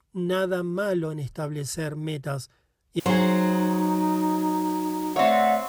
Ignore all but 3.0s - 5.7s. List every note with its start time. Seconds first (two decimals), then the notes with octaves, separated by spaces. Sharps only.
3.06 F#3 D#4 G#4 C5
5.16 A3 C4 C#5 D5 E5 F#5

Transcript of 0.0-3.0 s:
nada malo en establecer metas y